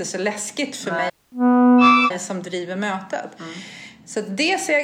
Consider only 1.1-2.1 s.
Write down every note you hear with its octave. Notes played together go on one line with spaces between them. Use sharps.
B3
D6 E6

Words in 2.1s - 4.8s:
mig som driver mötet. Så det ser jag